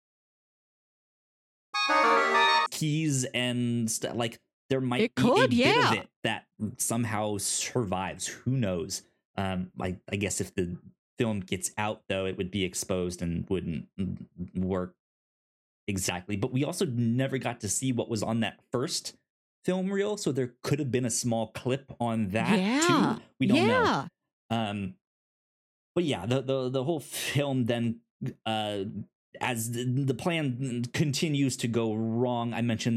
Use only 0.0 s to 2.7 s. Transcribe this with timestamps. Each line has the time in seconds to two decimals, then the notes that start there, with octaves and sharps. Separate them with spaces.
1.74 G#5 C#6 D#6
1.89 D4 D#4 C#5 F#5
2.03 A#3 C#5 D5 F5
2.16 G4 E5
2.34 D5 A5 A#5 D#6
2.48 D#5 A#5 C#6